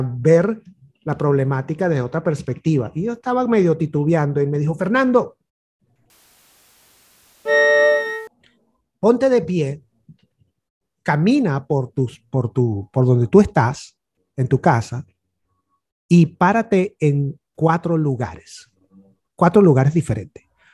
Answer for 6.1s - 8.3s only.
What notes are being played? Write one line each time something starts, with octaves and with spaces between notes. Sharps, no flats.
A4 D5 A#6